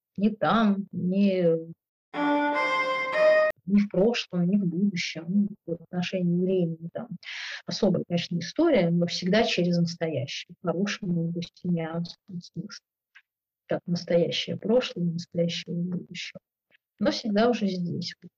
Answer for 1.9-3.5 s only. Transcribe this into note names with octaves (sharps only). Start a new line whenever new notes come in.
D4
C5
D#5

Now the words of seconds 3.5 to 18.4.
ни в прошлом, ни в будущем, ну, в отношении времени. Там. Особая, конечно, история, но всегда через настоящее. Хорошему, пусть и смысл. Как настоящее прошлое, настоящее будущее. Но всегда уже здесь.